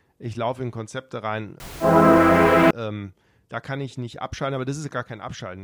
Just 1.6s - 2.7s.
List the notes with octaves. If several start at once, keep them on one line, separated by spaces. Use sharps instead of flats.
F2 E3 G#3 C4 E4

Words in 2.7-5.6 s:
Ähm, da kann ich nicht abschalten, aber das ist gar kein Abschalten.